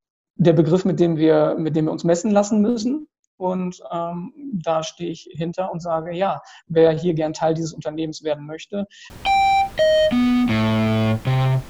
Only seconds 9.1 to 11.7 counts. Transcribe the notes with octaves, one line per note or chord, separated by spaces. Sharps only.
G5
D#5
B3
A2
C3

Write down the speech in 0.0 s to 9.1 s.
der Begriff, mit dem wir, mit dem wir uns messen lassen müssen. Und ähm, da stehe ich hinter und sage, ja, wer hier gern Teil dieses Unternehmens werden möchte,